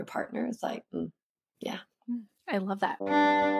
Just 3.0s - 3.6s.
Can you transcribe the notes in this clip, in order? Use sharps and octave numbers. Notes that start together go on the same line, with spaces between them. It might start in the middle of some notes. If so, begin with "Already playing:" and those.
Already playing: G2
D4